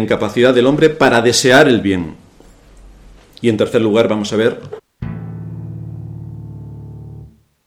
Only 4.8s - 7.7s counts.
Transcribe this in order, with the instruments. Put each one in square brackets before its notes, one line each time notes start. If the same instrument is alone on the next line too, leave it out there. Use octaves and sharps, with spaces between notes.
[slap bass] D2 A2 E3 A3